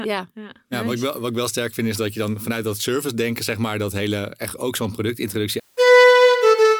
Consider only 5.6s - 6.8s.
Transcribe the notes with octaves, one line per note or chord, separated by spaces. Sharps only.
B4
A4
A4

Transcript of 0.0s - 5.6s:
ja. Ja, wat, ik wel, wat ik wel sterk vind is dat je dan vanuit dat service denken, zeg maar, dat hele, echt ook zo'n productintroductie